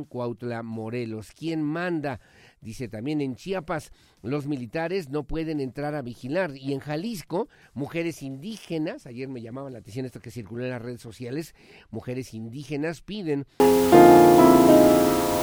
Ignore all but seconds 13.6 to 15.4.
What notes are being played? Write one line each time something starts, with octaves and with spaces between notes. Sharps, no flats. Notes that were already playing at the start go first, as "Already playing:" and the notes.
Already playing: F2 G#4
D3 F3 A#3 D#4 F4
F2 E4
D#4